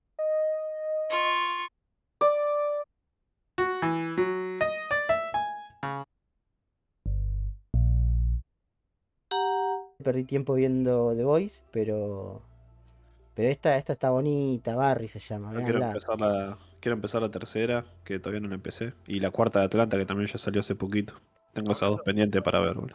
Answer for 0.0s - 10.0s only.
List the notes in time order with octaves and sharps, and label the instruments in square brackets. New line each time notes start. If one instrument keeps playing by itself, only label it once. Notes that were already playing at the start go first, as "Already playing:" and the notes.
[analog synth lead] D#5
[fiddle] F4 C#6
[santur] D5
[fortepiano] F#4
E3
F#3
D#5
D5
E5
G#5
C#3
[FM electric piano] G1
A#1
[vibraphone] G4 F#5 A#5